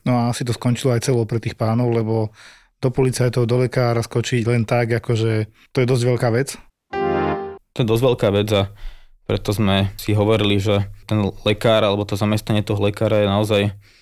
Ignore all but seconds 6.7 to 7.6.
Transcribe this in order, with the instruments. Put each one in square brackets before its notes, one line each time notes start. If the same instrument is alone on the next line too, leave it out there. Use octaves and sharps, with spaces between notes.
[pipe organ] F2 D#3 G#3 C4 F4 [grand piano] G4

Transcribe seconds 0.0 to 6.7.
No a asi to skončilo aj celo pre tých pánov, lebo do policajtov, do lekára skočiť len tak, akože to je dosť veľká vec.